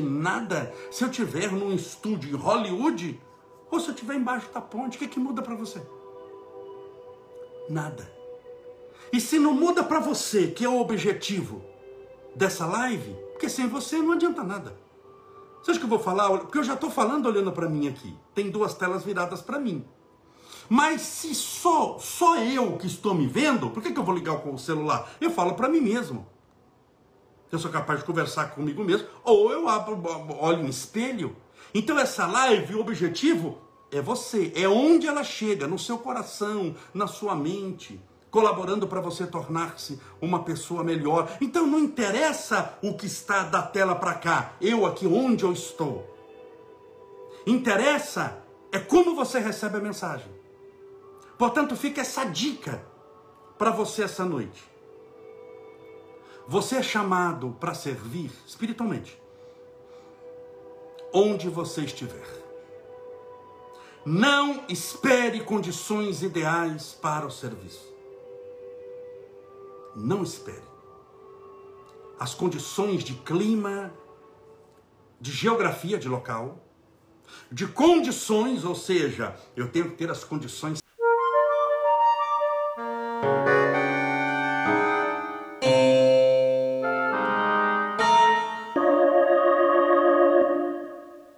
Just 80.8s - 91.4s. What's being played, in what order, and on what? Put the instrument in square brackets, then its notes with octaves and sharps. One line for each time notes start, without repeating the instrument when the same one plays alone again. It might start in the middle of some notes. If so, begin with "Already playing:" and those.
[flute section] A#4
C6
D5
D6
D5
A#5
A#5
D6
D5
[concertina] A#3
[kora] C#3 F#4
[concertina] F#4 G#4 D5 [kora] B4
[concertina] D4 F#5 G5
[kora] D#4 E4 G#4
[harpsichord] C3 C4
[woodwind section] A4 F5
G3 G#3 D#4
[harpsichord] A3 [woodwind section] A4 A#5
[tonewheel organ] D4 F4 C#5 D#5